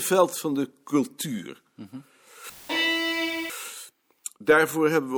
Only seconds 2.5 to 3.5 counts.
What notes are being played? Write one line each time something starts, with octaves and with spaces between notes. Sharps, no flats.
E4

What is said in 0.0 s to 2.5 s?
veld van de cultuur.